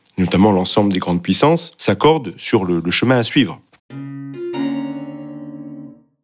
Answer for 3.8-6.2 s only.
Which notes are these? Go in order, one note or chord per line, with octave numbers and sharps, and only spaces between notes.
C#3
F4
D#2 D3 C4 C#4 F#5 A#5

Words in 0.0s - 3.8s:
notamment l'ensemble des grandes puissances, s'accordent sur le, chemin à suivre.